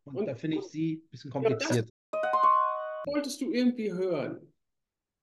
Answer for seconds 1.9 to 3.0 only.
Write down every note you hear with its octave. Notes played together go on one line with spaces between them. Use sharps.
D#5
F#5
C6
C#6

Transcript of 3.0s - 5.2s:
wolltest du irgendwie hören.